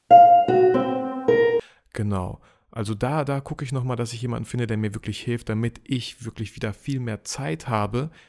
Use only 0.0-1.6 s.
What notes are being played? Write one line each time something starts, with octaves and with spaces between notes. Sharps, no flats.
F5
F#4
C4
A#4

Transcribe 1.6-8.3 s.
Genau. Also da, da gucke ich nochmal, dass ich jemanden finde, der mir wirklich hilft, damit ich wirklich wieder viel mehr Zeit habe